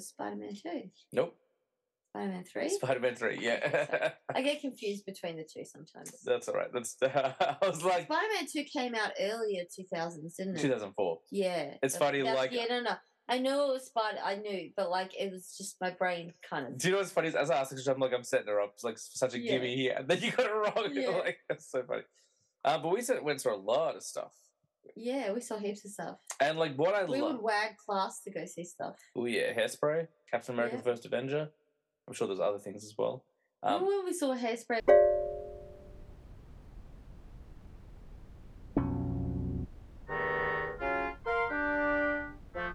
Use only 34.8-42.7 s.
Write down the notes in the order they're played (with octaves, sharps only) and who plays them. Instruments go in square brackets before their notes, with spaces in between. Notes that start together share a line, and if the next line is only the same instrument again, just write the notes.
[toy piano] F#4 G#4 C#5 D5 F5
[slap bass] B1 F2 B2 C#4
[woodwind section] E2 G2 D#3 A3 B3 A#5
C#3 F#3 C#4 F4
A#4 F5 C6
D4 G4
F3 A3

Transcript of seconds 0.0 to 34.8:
Spider Man 2. Nope, Spider Man 3. Spider Man Three. Yeah, I get confused between the two sometimes. that's all right. That's I was like Spider Man 2 came out earlier 2000s, didn't it? 2004. Yeah. It's funny, like- Yeah, no, no. I know it was Spider. I knew, but like it was just my brain kind of. Do you know what's funny? Is as I asked, I'm like I'm setting her up. It's like such a Yeah. gimme here, and then you got it wrong. Yeah. like that's so funny. Uh, but we said went through a lot of stuff, Yeah, we saw heaps of stuff. and like what I We love. would wag class to go see stuff. Oh yeah, Hairspray, Captain America: Yeah. First Avenger. I'm sure there's other things as well. Um, when we saw Hairspray?